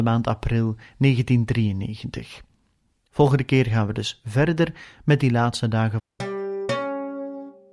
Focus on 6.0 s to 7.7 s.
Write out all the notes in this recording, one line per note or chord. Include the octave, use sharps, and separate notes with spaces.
G3
C#4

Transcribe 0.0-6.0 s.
de maand april 1993. Volgende keer gaan we dus verder met die laatste dagen